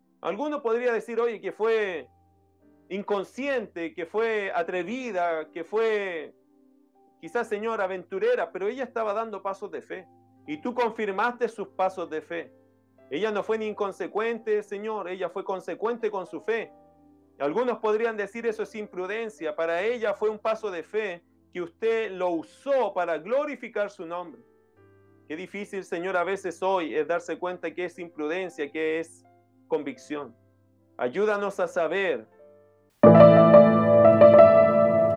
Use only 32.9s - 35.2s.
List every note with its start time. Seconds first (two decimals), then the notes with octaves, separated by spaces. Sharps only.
33.03 A2 E3 D5
33.15 E5
33.20 D5
33.36 E5
33.54 D5
34.05 E5
34.21 D5
34.34 D5
34.38 E5